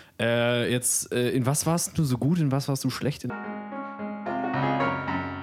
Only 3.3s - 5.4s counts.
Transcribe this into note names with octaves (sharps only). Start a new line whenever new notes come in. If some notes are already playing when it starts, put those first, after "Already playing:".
Already playing: G#3 F#4 A#4
G#3
C#4
G#3
C3 F4
F#4
C#2
F4 G#4
F#2 A#4 C#5
F#2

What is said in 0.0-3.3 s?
Äh, jetzt, äh, in was warst du so gut, in was warst du schlecht in